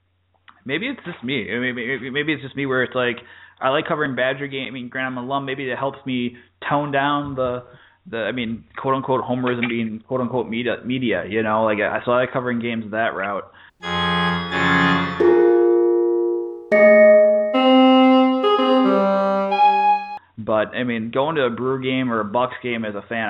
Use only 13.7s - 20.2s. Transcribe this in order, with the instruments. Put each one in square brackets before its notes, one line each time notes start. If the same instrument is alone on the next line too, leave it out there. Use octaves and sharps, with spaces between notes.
[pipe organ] F2 G#4 G#6
F2 C#3 F#3 C#4 G#4 A6
[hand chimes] F4 G#4 A#4
A3 G#4 D#5 A#6 C#7
[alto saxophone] C4
G#4
C4
G3
G#5